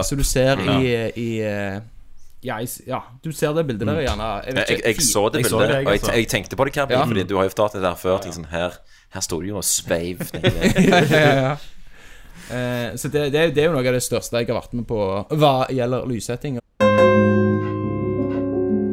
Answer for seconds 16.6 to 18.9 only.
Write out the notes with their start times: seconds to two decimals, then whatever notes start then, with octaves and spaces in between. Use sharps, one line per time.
16.80 G#2 C5
16.98 F#3 C5
17.15 G#2
17.32 F#4
17.49 D#3
17.66 D#3
17.83 C#2
18.01 F#3
18.18 C#4
18.35 C#4
18.53 F#4
18.69 G#3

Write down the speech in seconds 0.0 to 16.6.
Så du ser i, i eh, ja, jeg, ja, du ser det bildet der gjerne. Jeg vet Jeg, ikke, jeg så det Jeg så bildet, det, jeg og jeg, jeg tenkte på det, Kabi, Ja. fordi du har jo fortalt det der før. Ting, Sånn, her, her sto det jo og sveiv. jeg. Eh, så det, det, det er jo noe av det største jeg har vært med på hva gjelder lyssetting.